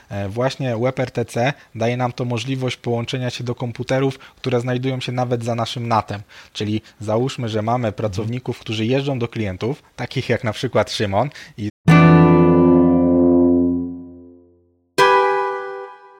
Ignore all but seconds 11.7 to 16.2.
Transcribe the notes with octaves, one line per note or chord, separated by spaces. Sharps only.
F2 E3 A3 B3 D4
G4 B4 G#5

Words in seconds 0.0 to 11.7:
właśnie WebRTC daje nam to możliwość połączenia się do komputerów, które znajdują się nawet za naszym NATem. Czyli załóżmy, że mamy pracowników, którzy jeżdżą do klientów, takich jak na przykład Szymon, i